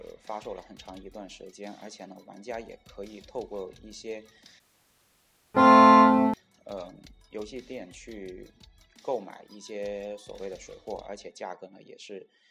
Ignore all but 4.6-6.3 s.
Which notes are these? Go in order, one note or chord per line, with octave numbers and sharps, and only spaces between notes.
A3 C4 F4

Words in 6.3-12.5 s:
嗯，游戏店去购买一些所谓的水货，而且价格呢也是